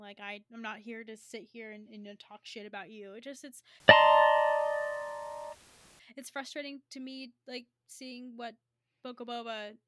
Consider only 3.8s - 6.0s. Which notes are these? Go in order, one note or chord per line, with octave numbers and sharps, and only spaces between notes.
D5 D#5 A5 A#5 C6